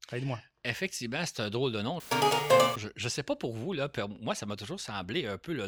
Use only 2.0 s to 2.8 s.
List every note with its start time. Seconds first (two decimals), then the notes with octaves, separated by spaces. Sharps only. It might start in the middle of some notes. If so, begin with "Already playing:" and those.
2.11 D3 A#4
2.22 G#4
2.31 D3 A#4
2.50 A#2 C5
2.60 D5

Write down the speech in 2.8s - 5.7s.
Je ne sais pas pour vous, là, moi, ça m'a toujours semblé un peu le